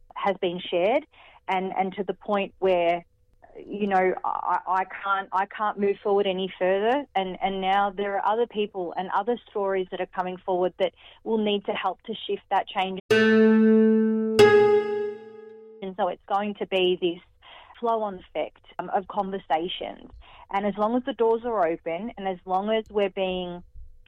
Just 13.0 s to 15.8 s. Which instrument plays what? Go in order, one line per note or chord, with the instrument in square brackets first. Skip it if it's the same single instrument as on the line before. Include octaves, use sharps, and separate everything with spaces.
[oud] A3
G#4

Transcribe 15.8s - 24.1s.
And so it's going to be this flow on effect um, of conversations. And as long as the doors are open and as long as we're being